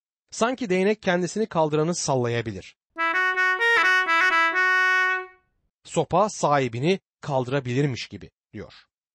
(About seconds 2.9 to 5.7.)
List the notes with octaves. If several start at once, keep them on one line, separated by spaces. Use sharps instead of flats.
E4
F#4
F#4
A#4
E4
F#4
E4
F#4
E4
F#4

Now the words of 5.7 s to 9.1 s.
Sopa sahibini kaldırabilirmiş gibi diyor.